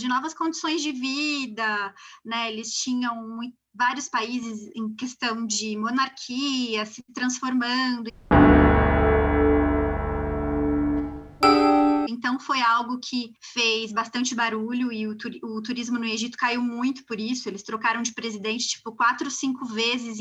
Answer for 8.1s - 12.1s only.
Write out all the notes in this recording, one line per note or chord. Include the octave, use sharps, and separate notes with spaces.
D1 G1 D2 B2 D3
D4 G4 G#4 F#5 G5 E6